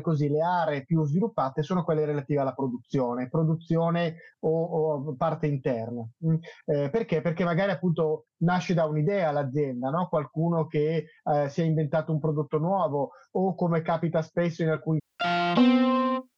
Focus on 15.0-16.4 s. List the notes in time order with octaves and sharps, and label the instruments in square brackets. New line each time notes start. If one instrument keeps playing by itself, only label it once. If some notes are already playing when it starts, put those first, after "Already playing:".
[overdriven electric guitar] F3 F5
[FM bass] B3 [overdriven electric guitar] C4